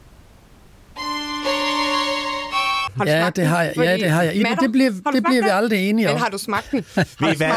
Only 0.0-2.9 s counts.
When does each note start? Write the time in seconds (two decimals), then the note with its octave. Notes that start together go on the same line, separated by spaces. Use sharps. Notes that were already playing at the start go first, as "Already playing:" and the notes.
1.00 D4 C6
1.43 C#5 A#5 C6
2.52 G5 C#6 E6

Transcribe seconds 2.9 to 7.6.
Har ja, det har jeg. Ja, det har jeg. Matter, det bliver, det bliver vi aldrig enige om. Men har du smagt den? Har ved hvad?